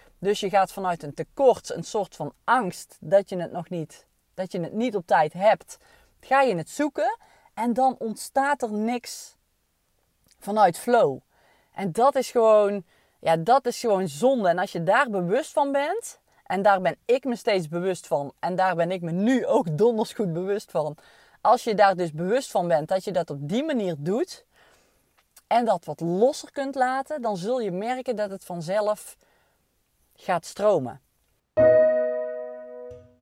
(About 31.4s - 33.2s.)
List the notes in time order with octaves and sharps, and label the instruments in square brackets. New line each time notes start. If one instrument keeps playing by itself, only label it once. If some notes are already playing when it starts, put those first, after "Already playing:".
[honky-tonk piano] B3 D#5